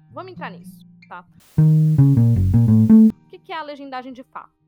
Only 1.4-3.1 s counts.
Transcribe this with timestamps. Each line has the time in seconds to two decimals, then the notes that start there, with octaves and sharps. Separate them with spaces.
1.58 D#3
1.98 C#3
2.17 A#2
2.36 F#1
2.54 A#2
2.68 A2
2.89 A3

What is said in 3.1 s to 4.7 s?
O que é a legendagem de fato?